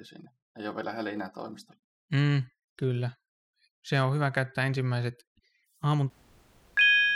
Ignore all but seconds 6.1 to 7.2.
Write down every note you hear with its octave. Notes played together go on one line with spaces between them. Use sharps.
G#6 D#7 G7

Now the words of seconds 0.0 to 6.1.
siinä. Ei ole vielä hälinää toimistolla. Mm, kyllä. Se on hyvä käyttää ensimmäiset aamun